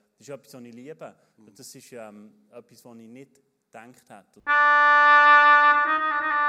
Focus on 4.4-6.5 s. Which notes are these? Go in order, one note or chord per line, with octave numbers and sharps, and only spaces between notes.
D4
D4
D#4
D#4
D4
D#4
D4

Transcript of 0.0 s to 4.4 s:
das ist etwas, was ich liebe. Und das ist ähm, etwas, was ich nicht gedacht habe.